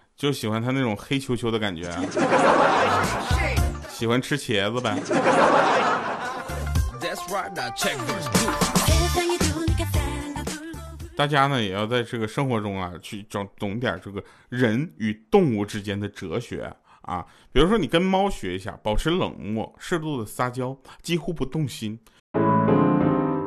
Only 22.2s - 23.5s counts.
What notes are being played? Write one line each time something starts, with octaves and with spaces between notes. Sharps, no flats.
A2 E3 G#3 C#4 E4
D3 F3 G#3 C4
G2 D#3 G3 C4 D#4